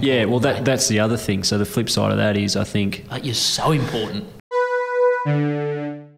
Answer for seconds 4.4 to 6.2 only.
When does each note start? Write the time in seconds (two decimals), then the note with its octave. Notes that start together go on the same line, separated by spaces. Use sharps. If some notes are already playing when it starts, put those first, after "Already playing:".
4.51 B4
5.25 D3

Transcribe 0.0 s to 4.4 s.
Yeah, well, that that's the other thing. So the flip side of that is, I think Like you're so important.